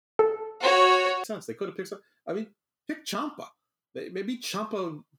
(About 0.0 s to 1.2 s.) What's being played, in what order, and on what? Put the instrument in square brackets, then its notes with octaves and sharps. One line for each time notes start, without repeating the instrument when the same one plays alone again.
[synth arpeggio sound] A4
[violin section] F#4 C#5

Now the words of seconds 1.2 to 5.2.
sense. They could have picked. Some, I mean, pick Ciampa. Maybe Ciampa